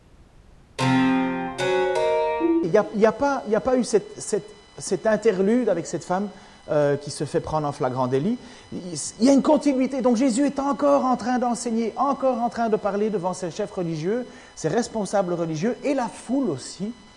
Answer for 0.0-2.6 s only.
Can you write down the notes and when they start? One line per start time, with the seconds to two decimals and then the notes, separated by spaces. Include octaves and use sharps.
0.79 C3 F3 C4
1.58 F#3 C#4 F#4 C5
1.95 A#3 D#5
2.40 E4 F4